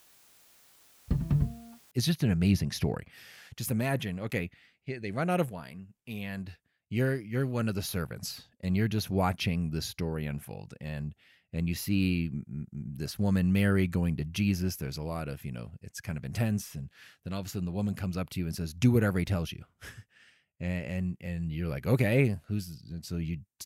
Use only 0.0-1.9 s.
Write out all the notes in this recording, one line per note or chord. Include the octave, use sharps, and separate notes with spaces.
D3
E3
D3
A#3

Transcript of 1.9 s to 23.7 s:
It's just an amazing story. Just imagine, okay, they run out of wine and you're you're one of the servants and you're just watching the story unfold and and you see this woman Mary going to Jesus. There's a lot of, you know, it's kind of intense and then all of a sudden the woman comes up to you and says, "Do whatever he tells you." and, and and you're like, "Okay, who's and so you